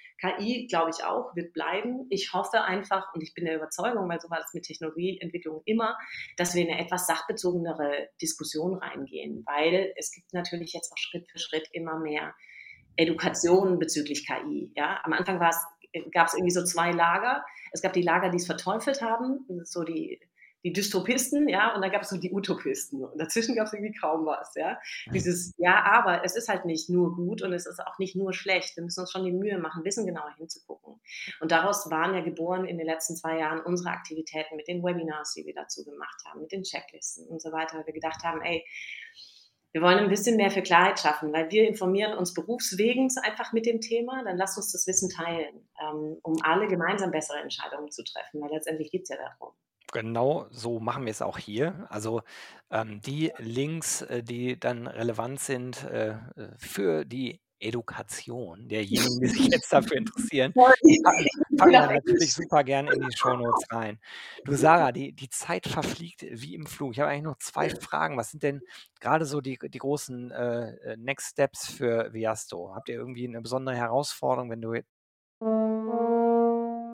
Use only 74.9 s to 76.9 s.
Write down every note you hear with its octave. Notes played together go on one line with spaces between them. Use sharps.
A3
A#3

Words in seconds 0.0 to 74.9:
KI, glaube ich auch, wird bleiben. Ich hoffe einfach, und ich bin der Überzeugung, weil so war das mit Technologieentwicklung immer, dass wir in eine etwas sachbezogenere Diskussion reingehen, weil es gibt natürlich jetzt auch Schritt für Schritt immer mehr Education bezüglich KI. Ja, am Anfang war es, gab es irgendwie so zwei Lager. Es gab die Lager, die es verteufelt haben, so die die Dystopisten, ja, und dann gab es so die Utopisten. Und dazwischen gab es irgendwie kaum was, ja. Dieses, ja, aber es ist halt nicht nur gut und es ist auch nicht nur schlecht. Wir müssen uns schon die Mühe machen, wissen genauer hinzugucken. Und daraus waren ja geboren in den letzten zwei Jahren unsere Aktivitäten mit den Webinars, die wir dazu gemacht haben, mit den Checklisten und so weiter, weil wir gedacht haben, ey, wir wollen ein bisschen mehr für Klarheit schaffen, weil wir informieren uns berufswegens einfach mit dem Thema. Dann lasst uns das Wissen teilen, ähm, um alle gemeinsam bessere Entscheidungen zu treffen, weil letztendlich geht es ja darum. Genau so machen wir es auch hier. Also ähm, die Links, äh, die dann relevant sind äh, für die Education derjenigen, die sich jetzt dafür interessieren, fangen wir natürlich super gerne in die Shownotes rein. Du Sarah, die, die Zeit verfliegt wie im Flug. Ich habe eigentlich noch zwei Fragen. Was sind denn gerade so die, die großen äh, äh Next Steps für Viasto? Habt ihr irgendwie eine besondere Herausforderung, wenn du,